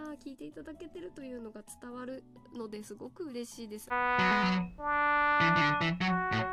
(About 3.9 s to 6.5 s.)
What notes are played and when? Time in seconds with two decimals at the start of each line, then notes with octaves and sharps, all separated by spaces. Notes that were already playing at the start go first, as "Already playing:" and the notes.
Already playing: B3
4.19 F#3
4.31 G#3
4.42 F#3
4.80 D4
5.41 E3
5.56 E3
5.61 D3
5.81 E3
6.01 F#3 F#4
6.32 A2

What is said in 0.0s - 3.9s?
聞いていただけてるというのが伝わるのですごく嬉しいです。